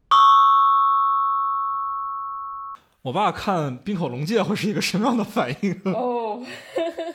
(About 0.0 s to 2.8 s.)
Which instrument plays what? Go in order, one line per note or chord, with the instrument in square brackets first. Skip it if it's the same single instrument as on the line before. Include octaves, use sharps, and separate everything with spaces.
[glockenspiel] C#6 D#6 E6